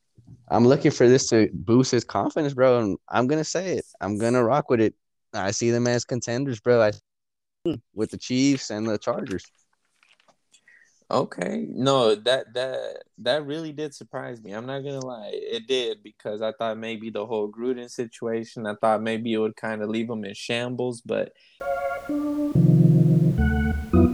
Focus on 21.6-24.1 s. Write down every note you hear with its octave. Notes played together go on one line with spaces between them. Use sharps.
C#5 F5
D4
C3 D#3 F3
D2 A3 F#5
F2 F#3 B3 E4 F4 D#6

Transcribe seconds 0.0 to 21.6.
I'm looking for this to boost his confidence, bro. And I'm gonna say it. I'm gonna rock with it. I see them as contenders, bro. I with the Chiefs and the Chargers. Okay. No, that that that really did surprise me. I'm not gonna lie. It did because I thought maybe the whole Gruden situation, I thought maybe it would kind of leave him in shambles, but